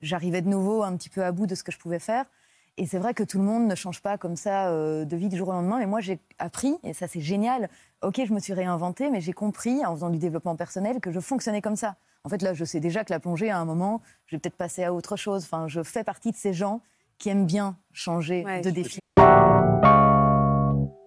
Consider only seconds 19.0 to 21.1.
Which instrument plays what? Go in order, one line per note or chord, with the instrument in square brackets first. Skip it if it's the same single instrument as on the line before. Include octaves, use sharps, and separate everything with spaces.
[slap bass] D1 A#1 [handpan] G4 E5 F#5 [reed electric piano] D5 A#5 C#6
[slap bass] C#2 [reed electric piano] D#5 F5 C#6